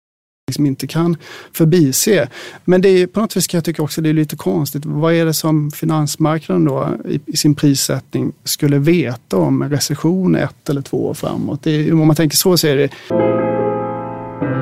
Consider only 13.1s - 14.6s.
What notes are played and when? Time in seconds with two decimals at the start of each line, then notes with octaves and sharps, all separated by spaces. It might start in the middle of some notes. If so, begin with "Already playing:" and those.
Already playing: A#2 F3 A3 C4 E4 G4
13.19 G#4
13.39 G#4
13.59 G#4
14.41 C3 E3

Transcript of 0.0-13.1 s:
liksom inte kan förbise. Men det är på något vis kan jag tycka också det är lite konstigt. Vad är det som finansmarknaden då i, i sin prissättning skulle veta om en recession ett eller två år framåt? Det är, om man tänker så så är det,